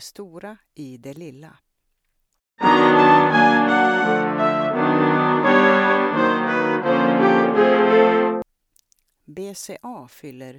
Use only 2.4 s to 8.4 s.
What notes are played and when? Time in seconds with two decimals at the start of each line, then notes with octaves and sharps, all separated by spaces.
2.62 D#3 F#3 B3 D4 A#5
2.97 A5
3.33 F#3 A#3 D4 G#5
3.68 F#5
4.03 D3 F3 A3
4.38 E5
4.74 D#3 F#3 B3 D4
5.43 G3 B3 D4 C#5
6.14 D#3 F#3 A#3 C5
6.49 B4
6.84 D3 F3 A#3 C#4 C5
7.19 G4
7.54 F3 A3 C4 G#4
7.90 A4